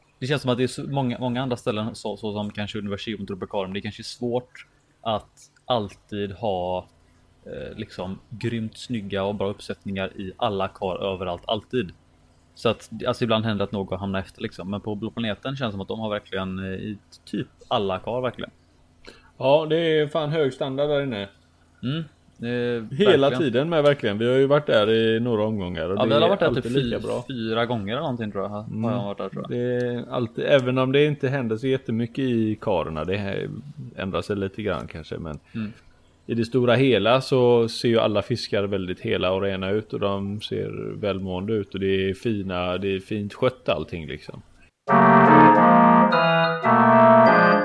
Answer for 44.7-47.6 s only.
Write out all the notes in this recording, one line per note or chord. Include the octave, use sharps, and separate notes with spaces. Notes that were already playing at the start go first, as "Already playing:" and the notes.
C#3 F#3 A3 A#3 G4
C#3 F3 A#3 D#4 G#4 A4
F3 G#3 A#3
E3 B4 D#6 F6
B2 A3 A#3 E5
F3 G#3 D4 G#4 G6